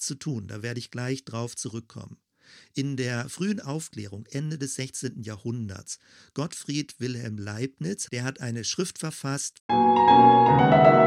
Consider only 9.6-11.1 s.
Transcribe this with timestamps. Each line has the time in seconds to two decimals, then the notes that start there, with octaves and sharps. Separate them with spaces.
9.69 A#2 F#3 B3 G#5
9.96 A#5
10.07 B2 A#3 C#4 G#5
10.46 D#2 C#3 G#3 B3 A#5
10.59 F#5
10.72 E5
10.84 D#3 F#3 A#3 E5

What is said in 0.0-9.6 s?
zu tun. Da werde ich gleich drauf zurückkommen. In der frühen Aufklärung, Ende des 16. Jahrhunderts, Gottfried Wilhelm Leibniz, der hat eine Schrift verfasst,